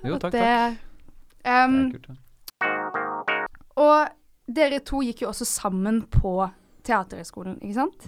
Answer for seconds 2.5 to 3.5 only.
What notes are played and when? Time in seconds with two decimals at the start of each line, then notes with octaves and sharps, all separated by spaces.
2.61 G#2 D#3 A#3 F#4
2.94 G#2 D#3 A#3
3.28 C#3 G#3 D#4 F#4 A#4